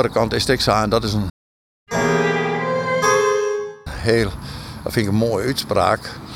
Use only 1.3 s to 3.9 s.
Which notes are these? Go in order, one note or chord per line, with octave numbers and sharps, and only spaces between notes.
B1 E3 A#3 G4 G#4
C5
G#4 A4 C#6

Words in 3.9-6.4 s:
heel, dat vind ik een mooie uitspraak.